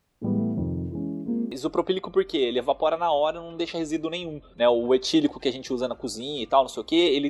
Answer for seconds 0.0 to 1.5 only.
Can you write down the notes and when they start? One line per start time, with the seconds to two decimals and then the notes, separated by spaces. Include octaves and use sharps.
0.21 A2 E3 G3 G#3 B3
0.39 A3
0.57 F2 C3 D#3
0.91 E3 G#3 C#4
1.26 G#3 A#3 C4 F4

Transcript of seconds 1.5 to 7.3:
Isopropílico por quê? Ele evapora na hora e não deixa resíduo nenhum, né? O etílico que a gente usa na cozinha e tal, não sei o que, ele